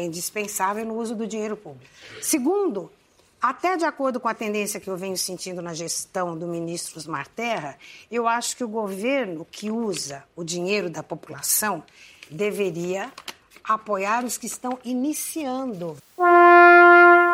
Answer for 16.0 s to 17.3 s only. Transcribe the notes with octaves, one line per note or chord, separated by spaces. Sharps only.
F4